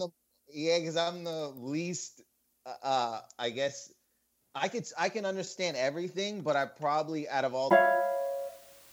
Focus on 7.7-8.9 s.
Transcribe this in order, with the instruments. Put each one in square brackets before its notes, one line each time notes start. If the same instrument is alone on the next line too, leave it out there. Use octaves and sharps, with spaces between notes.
[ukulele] C#5 E5 F5 B5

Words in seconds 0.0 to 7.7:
the yeah, because I'm the least. Uh, uh, I guess I could I can understand everything, but I probably out of all